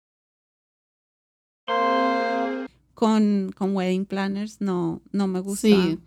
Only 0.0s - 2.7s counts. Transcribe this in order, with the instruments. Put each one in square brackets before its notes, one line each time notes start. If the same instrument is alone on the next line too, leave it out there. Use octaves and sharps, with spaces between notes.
[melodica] A#3 [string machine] C4 G#4 [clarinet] C5 [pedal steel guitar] C6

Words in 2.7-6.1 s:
con, con, wedding planners no, no me gusta sí.